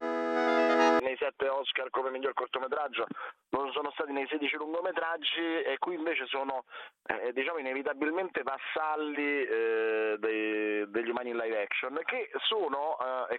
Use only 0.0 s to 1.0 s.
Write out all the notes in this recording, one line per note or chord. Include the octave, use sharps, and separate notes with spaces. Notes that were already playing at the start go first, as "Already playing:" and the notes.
Already playing: B3 E4 G#4
F#5
F5
E5
D#5 F5
G#5 A#5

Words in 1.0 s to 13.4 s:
nei sette Oscar come miglior cortometraggio, lo sono stati nei 16 lungometraggi e qui invece sono eh, diciamo inevitabilmente vassalli eh, dei, degli umani in live action che sono, eh, e